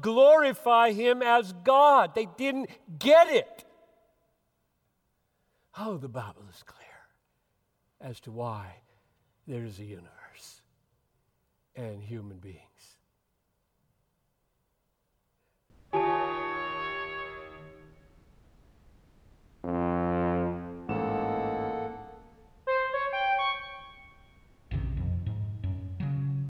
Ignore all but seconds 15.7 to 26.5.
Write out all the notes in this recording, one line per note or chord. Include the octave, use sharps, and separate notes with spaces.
D#2 F4 G4 C#5 G#5 A5
F2
A1 G#2 A#3 A4 F#5 E7
C5
C#5
G5
C#6
A#1 F#2 C3 D#3
F2
G#2
F#2
C#3 F#3